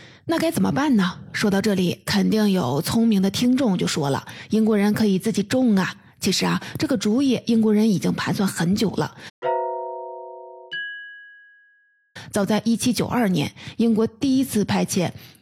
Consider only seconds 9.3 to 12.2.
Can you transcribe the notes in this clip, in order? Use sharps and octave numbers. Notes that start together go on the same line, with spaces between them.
F#4 B4 C5 E5 F5 A#5
G#6 F#7